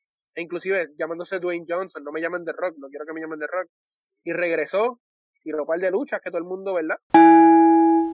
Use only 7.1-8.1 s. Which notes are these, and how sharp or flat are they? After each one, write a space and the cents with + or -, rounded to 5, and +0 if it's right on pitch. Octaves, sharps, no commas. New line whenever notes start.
E4 +0 G#5 +0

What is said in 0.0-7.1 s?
E inclusive llamándose Dwayne Johnson, no me llamen de Rock, no quiero que me llamen de Rock. Y regresó, tiró un par de luchas que todo el mundo, ¿verdad?